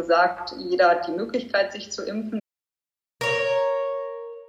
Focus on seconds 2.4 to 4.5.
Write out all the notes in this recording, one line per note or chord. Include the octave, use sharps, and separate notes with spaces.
A#4 C#5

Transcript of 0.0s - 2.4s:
gesagt, jeder hat die Möglichkeit, sich zu impfen,